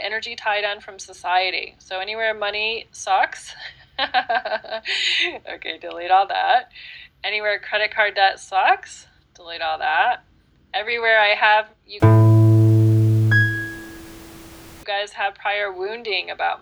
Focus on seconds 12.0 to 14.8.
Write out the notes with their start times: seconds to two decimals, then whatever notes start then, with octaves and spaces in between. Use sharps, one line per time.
12.02 A2
13.31 G#6